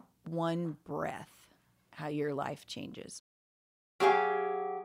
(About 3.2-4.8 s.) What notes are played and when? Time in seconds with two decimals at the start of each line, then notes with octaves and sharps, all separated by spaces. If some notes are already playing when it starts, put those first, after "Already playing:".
4.00 F#3 G4 G#4 F5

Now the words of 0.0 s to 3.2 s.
one breath how your life changes.